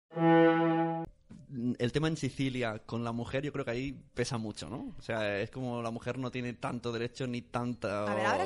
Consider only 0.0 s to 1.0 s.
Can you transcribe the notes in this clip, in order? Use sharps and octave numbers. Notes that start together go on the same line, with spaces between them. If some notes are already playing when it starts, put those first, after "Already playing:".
E3